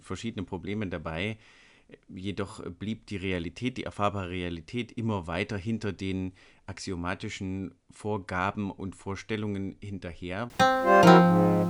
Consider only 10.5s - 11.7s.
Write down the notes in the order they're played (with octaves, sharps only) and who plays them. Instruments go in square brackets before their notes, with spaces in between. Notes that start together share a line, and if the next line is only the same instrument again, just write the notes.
[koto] C4
[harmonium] G3 F4 C5
[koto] F3 C4 [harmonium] F#3 E4 A#4
[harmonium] G#2